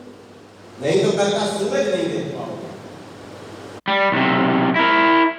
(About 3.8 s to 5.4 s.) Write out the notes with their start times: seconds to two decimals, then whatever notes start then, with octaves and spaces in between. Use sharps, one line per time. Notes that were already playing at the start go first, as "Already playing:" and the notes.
3.88 G3
4.12 B1 C3
4.76 E4 A#4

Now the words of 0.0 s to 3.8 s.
नहीं तो कल का सूरज नहीं देख पाओगे।